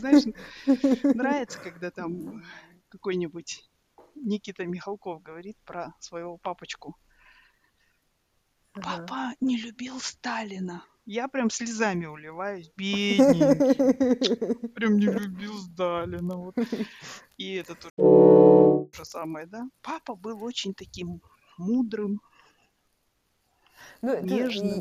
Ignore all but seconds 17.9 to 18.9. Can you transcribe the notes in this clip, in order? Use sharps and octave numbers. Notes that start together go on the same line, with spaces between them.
D3 F#3 D#4 F#4 A4 B4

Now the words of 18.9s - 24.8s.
же самое, да? Папа был очень таким мудрым, ну, нежным,